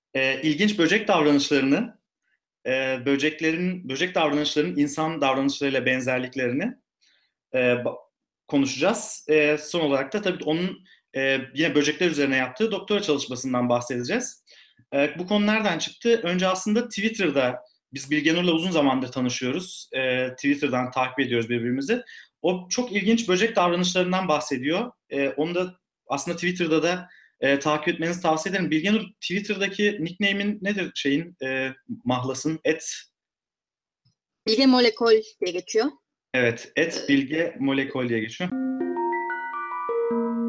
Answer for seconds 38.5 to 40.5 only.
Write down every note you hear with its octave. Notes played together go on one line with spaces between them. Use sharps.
C4
F4
A#5
B6
F#6
D6
B5
A#4
A#3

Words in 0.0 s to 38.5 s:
e, ilginç böcek davranışlarını, e, böceklerin böcek davranışlarının insan davranışlarıyla benzerliklerini e, konuşacağız. E, son olarak da tabii onun e, yine böcekler üzerine yaptığı doktora çalışmasından bahsedeceğiz. E, bu konu nereden çıktı? Önce aslında Twitter'da biz Bilgenur'la uzun zamandır tanışıyoruz. E, Twitter'dan takip ediyoruz birbirimizi. O çok ilginç böcek davranışlarından bahsediyor. E, onu da aslında Twitter'da da e, takip etmenizi tavsiye ederim. Bilgenur Twitter'daki nickname'in nedir şeyin e, mahlasın? Et Bilge Molekol diye geçiyor. Evet, et bilge molekol diye geçiyor.